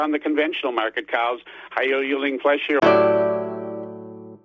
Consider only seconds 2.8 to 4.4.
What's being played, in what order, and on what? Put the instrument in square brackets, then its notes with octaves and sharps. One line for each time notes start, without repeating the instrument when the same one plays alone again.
[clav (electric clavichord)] A2 F#3 [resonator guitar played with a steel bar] E4 G4 D5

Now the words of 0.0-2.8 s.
on the conventional market cows. Higher yielding fleshier